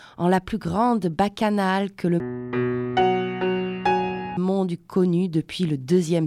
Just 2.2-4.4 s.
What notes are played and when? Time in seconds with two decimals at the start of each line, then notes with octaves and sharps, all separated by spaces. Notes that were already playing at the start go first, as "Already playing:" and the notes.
Already playing: B2
2.53 B2
2.97 F#3 F#5
3.41 F#3
3.85 F#3 G#5